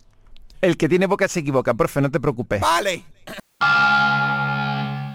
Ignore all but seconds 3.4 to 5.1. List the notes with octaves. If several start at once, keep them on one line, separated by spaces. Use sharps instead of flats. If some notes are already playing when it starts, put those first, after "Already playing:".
C#2 G#5 D6 F6